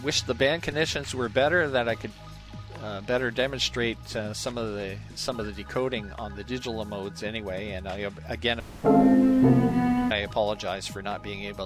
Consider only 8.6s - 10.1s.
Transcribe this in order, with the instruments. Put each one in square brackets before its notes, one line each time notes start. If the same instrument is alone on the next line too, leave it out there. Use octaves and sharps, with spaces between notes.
[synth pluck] D#3 G#3 C#4 F4 A4 [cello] C4
[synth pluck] D2 C3 F3 A#3 [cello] B3
[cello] B3